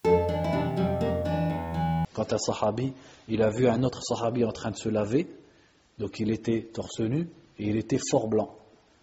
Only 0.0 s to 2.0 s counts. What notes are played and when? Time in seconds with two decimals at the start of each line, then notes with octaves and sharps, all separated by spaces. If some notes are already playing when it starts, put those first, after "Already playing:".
0.05 F2 A4
0.28 E3 D4
0.44 E4
0.53 C3 D4
0.77 F2 G3
1.01 F2 A#3
1.25 E3 D4
1.50 E2
1.74 E3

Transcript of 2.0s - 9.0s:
Quand un sahabi, il a vu un autre sahabi en train de se laver, donc il était torse nu et il était fort blanc.